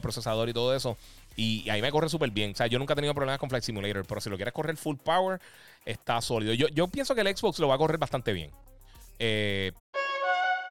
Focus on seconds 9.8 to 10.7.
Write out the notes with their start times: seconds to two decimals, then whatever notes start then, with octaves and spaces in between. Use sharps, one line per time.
9.95 C#5
10.25 F#5